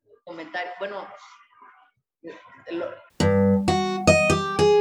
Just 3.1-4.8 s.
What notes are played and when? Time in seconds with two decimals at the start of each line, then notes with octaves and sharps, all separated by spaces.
3.20 G2
3.68 F#4
4.07 D#5
4.30 G4
4.59 G#4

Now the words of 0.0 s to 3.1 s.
comentar. Bueno, lo,